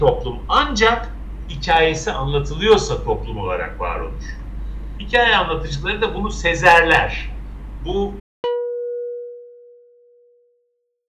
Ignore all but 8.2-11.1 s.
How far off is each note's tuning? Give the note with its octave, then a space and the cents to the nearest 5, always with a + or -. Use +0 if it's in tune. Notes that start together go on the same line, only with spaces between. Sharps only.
B4 -40